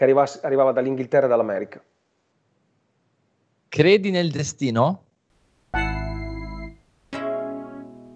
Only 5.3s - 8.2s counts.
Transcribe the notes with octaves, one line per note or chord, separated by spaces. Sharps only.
G#1 E4 F#5 A5 C7
B2 G#3 C#4 E4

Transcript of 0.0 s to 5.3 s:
arriva- arrivava dall'Inghilterra e dall'America. Credi nel destino?